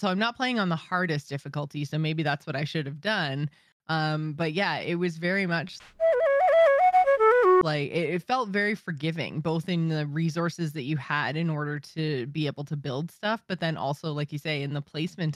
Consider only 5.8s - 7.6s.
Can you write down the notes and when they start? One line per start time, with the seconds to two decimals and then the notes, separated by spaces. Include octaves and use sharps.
6.00 E5
6.13 B4
6.20 E5
6.26 C#5
6.40 F#5
6.48 C#5
6.53 E5
6.67 C#5
6.79 F#5
6.93 F#5
7.06 C#5
7.19 A4
7.31 B4
7.45 F#4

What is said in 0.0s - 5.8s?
so I'm not playing on the hardest difficulty, so maybe that's what I should have done. Um, but yeah, it was very much